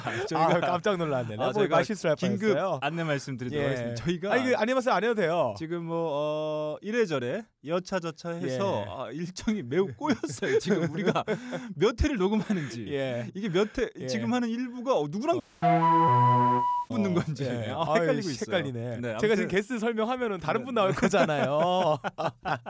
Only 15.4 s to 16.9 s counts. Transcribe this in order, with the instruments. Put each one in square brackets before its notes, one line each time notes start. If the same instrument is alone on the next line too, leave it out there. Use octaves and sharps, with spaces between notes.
[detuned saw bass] E3 [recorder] F5
[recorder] B5
[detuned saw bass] B2